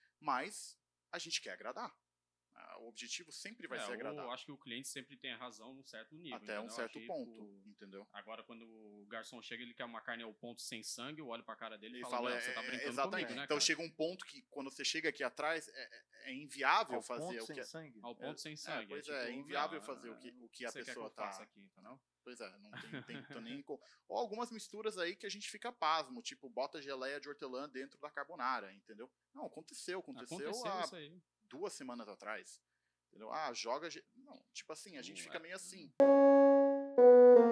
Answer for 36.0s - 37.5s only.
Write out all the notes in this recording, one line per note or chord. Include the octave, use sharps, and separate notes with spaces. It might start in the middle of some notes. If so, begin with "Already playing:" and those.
Already playing: C#4
B3
A#3